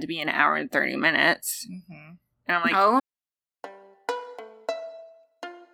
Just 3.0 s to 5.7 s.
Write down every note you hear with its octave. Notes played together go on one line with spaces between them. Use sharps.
G3
B4
A3
E5
F4